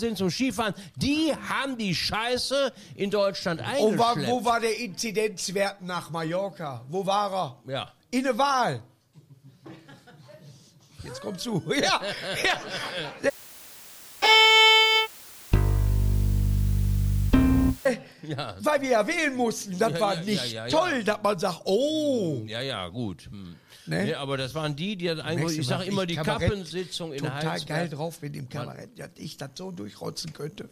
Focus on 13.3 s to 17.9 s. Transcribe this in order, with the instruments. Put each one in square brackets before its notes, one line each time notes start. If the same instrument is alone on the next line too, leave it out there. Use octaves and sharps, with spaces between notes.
[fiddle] A4
[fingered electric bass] G1
D1 A#1 C4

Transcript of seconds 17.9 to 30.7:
Äh, Ja. Weil wir ja wählen mussten. Das Ja, war nicht toll, dass man sagt, oh. Ja, ja, gut. Hm. Ne? Nee, aber das waren die, die dann eigentlich, ich sage immer, die Kabarett Kappensitzung in Total Heinsberg. geil drauf mit dem Kabarett, dass ich das so durchrotzen könnte.